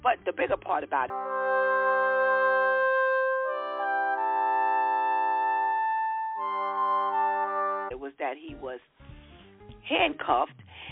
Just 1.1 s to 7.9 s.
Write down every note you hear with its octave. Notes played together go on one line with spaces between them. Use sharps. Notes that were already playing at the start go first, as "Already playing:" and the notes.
Already playing: G3 C4 G4
C5
C4 E4 G4 D5
G5
A5
G3 D4 G4 C6
C6
A5
D5